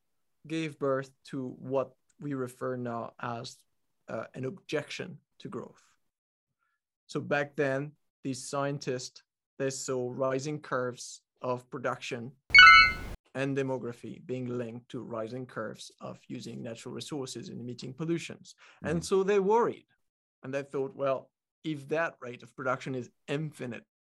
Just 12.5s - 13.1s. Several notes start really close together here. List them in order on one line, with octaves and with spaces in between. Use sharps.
C#7 F#6 E6 C7